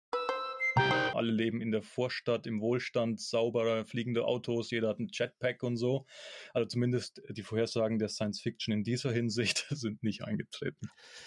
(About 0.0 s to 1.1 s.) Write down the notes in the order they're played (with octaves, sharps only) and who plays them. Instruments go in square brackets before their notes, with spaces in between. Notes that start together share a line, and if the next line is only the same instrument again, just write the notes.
[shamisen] B4 [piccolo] E6
[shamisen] C5
[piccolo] C7
[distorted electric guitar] C2 G4 [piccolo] G5 [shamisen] A#5
[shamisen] D#4 [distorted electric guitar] A#4 C5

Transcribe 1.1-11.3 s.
Alle leben in der Vorstadt, im Wohlstand, saubere, fliegende Autos, jeder hat einen Jetpack und so. Also zumindest die Vorhersagen der Science Fiction in dieser Hinsicht sind nicht eingetreten.